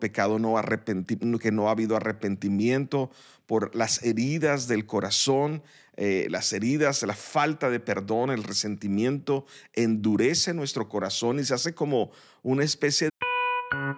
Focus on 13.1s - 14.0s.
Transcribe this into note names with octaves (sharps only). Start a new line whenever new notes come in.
B4
C#3 F#6